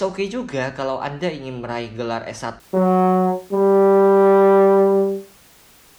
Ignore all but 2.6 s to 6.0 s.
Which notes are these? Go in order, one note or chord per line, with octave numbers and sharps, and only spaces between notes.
F#3
G3